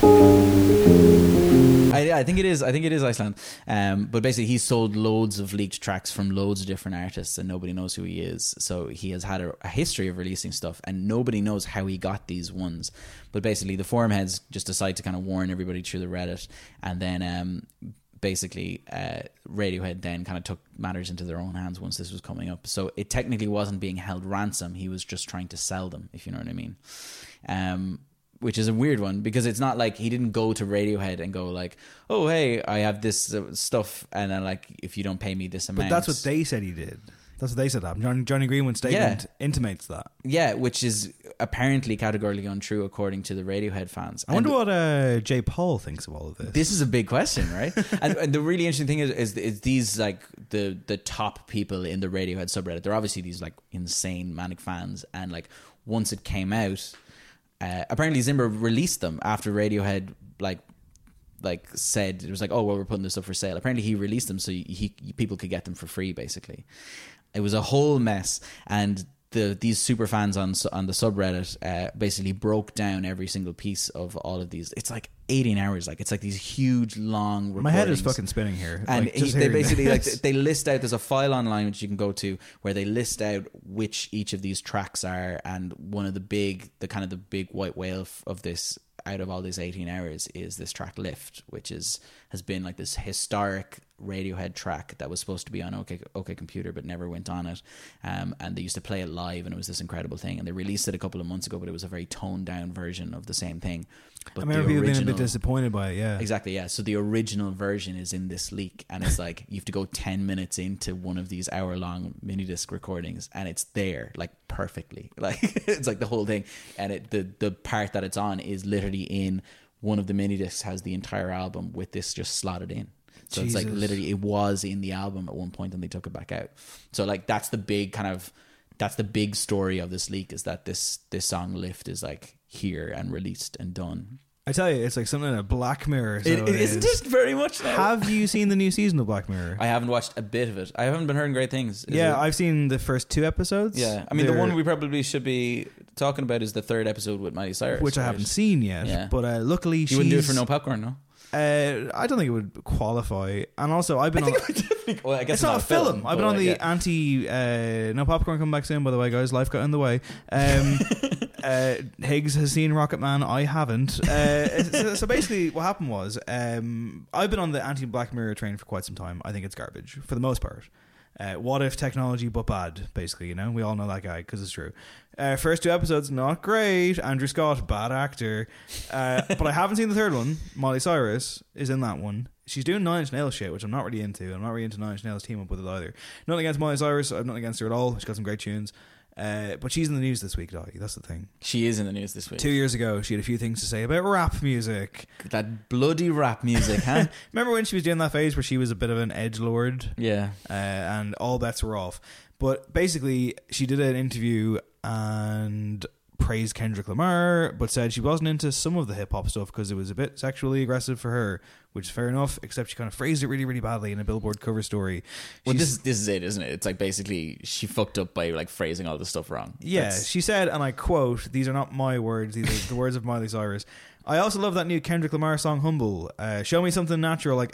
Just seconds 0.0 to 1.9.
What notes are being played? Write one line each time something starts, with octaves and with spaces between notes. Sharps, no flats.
G2 G#4
G2
G#3
G2
G#3
F2
G#3
G#3
F3
C3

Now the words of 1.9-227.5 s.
I, I think it is. I think it is Iceland. Um, but basically, he's sold loads of leaked tracks from loads of different artists, and nobody knows who he is. So he has had a, a history of releasing stuff, and nobody knows how he got these ones. But basically, the forum heads just decide to kind of warn everybody through the Reddit, and then um, basically uh, Radiohead then kind of took matters into their own hands once this was coming up. So it technically wasn't being held ransom; he was just trying to sell them, if you know what I mean. Um, which is a weird one because it's not like he didn't go to Radiohead and go like, "Oh, hey, I have this uh, stuff," and then like, if you don't pay me this amount, but that's what they said he did. That's what they said. Johnny, Jonny Greenwood's statement Yeah. intimates that. yeah, which is apparently categorically untrue according to the Radiohead fans. I wonder And- what uh, Jay Paul thinks of all of this. This is a big question, right? and, and the really interesting thing is, is, is these like the the top people in the Radiohead subreddit. They're obviously these like insane manic fans, and like once it came out, uh, apparently Zimmer released them after Radiohead like like said it was like, oh well, we're putting this up for sale. Apparently he released them so he, he people could get them for free. Basically, it was a whole mess, and the these super fans on on the subreddit uh, basically broke down every single piece of all of these. It's like 18 hours, like it's like these huge long. Recordings. My head is fucking spinning here. And Like, he, they basically like they list out. There's a file online which you can go to where they list out which each of these tracks are, and one of the big, the kind of the big white whale f- of this out of all these 18 hours is this track lift which is has been like this historic radiohead track that was supposed to be on OK, OK computer but never went on it um, and they used to play it live and it was this incredible thing and they released it a couple of months ago but it was a very toned down version of the same thing but I remember the people being a bit disappointed by it. Yeah, Exactly, yeah. So the original version is in this leak, and it's like you have to go 10 minutes into one of these hour long mini disc recordings, and it's there, like perfectly. Like, it's like the whole thing. And it, the, the part that it's on is literally in one of the mini discs, has the entire album with this just slotted in. So it's like literally, it was in the album at one point, and they took it back out. So, like, that's the big kind of. That's the big story of this leak is that this this song lift is like here and released and done. I tell you, it's like something in a Black Mirror. So It- it isn't is. just very much now. Have you seen the new season of Black Mirror? I haven't watched a bit of it. I haven't been hearing great things. Is yeah, it- I've seen the first two episodes. yeah. I mean, the They're- one we probably should be talking about is the third episode with Miley Cyrus, which I right? haven't seen yet. Yeah. But uh, luckily, You wouldn't do it for no popcorn, no? Uh, I don't think it would qualify. And also, I've been on. Well, I guess it's not a film. I've been on the yeah. anti. Uh, no popcorn coming back soon. By the way, guys, life got in the way. Um, uh, Higgs has seen Rocket Man. I haven't. Uh, so, so basically, what happened was um, I've been on the anti Black Mirror train for quite some time. I think it's garbage for the most part. Uh, what if technology but bad? Basically, you know, we all know that guy because it's true. Uh, first two episodes not great. Andrew Scott, bad actor. Uh, but I haven't seen the third one. Molly Cyrus is in that one. She's doing Nine Inch Nails shit, which I'm not really into. I'm not really into Nine Inch Nails team up with it either. Nothing against Molly Cyrus. I'm not against her at all. She's got some great tunes. Uh, but she's in the news this week, Doggy. That's the thing. She is in the news this week. Two years ago, she had a few things to say about rap music. That bloody rap music, huh? Remember when she was doing that phase where she was a bit of an edge lord? yeah. uh, and all bets were off. But basically, she did an interview and praised Kendrick Lamar, but said she wasn't into some of the hip hop stuff because it was a bit sexually aggressive for her, which is fair enough. Except she kind of phrased it really, really badly in a Billboard cover story. Well, She's- this this is it, isn't it? It's like basically she fucked up by like phrasing all the stuff wrong. Yeah, That's- she said, and I quote: "These are not my words; these are the words of Miley Cyrus." I also love that new Kendrick Lamar song, "Humble." Uh, show me something natural, like